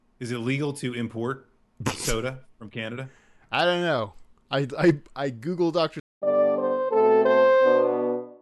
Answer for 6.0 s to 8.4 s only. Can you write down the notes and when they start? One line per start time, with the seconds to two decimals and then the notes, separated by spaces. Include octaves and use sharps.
6.23 D3 G3 B3 D4 D5
6.57 C5
6.91 B2 A3 C4 A4
7.26 C5
7.60 B2 B3 D4